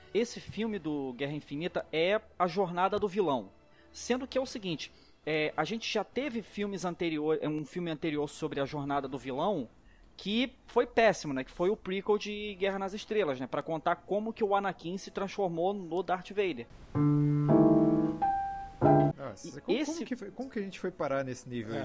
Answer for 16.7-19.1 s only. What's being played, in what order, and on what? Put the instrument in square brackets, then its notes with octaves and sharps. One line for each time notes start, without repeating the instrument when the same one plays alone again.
[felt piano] D3
D#3 E3 G3 A3
G5
C#2 D3 G#3 E5 G5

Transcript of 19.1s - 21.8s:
Nossa, como, esse... como, que foi, como que a gente foi parar nesse nível é.